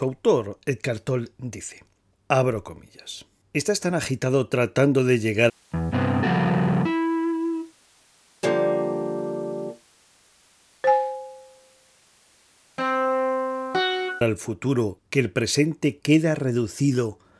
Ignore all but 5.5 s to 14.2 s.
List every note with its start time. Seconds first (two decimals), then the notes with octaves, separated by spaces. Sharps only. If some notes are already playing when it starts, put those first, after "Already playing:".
5.74 E2
5.93 G2 C3 B3 C4
6.23 C#3 F3 G3 A#3 F#4 A4
6.85 E4
8.43 D3 F3 G3 A#3
10.84 C5 G#5
12.78 C4
13.75 F#4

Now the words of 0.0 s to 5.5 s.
autor, Edgar Toll, dice, abro comillas, ¿estás tan agitado tratando de llegar